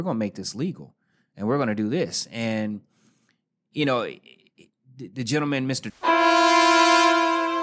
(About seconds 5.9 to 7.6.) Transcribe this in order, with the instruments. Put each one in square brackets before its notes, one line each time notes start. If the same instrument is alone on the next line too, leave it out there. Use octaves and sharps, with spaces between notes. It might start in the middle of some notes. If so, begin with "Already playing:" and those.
[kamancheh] E4 C5 [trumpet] F4 [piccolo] B5